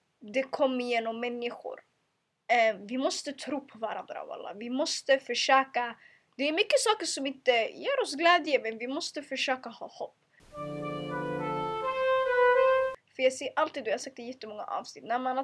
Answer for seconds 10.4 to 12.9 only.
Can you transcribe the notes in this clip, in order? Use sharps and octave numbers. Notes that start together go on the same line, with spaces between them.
E2 D3 F3 D5
D5
B4
A4
C5
B4
C5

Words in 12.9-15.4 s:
För jag ser alltid, och jag har sagt det i jättemånga avsnitt, när man har